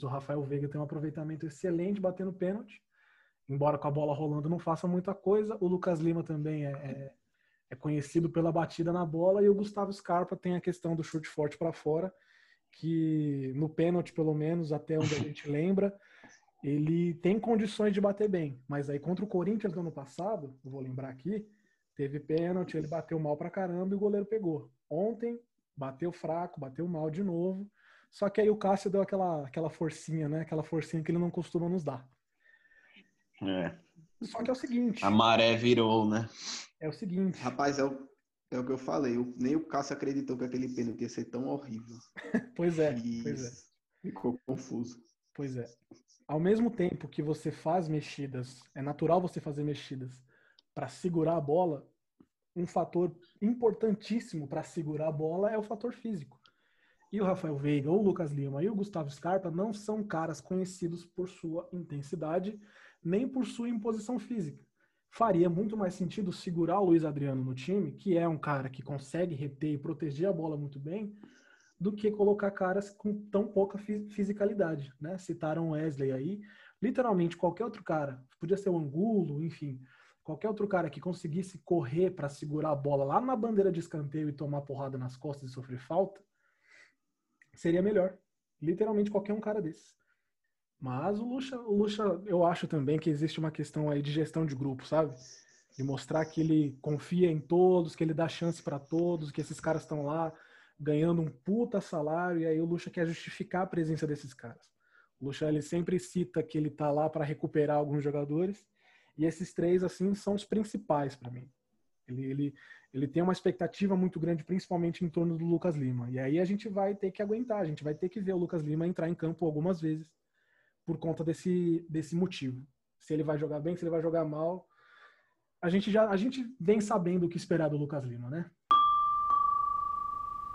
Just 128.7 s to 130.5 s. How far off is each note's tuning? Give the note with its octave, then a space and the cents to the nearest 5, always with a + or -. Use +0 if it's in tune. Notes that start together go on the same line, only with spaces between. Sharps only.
D6 +5
D6 -35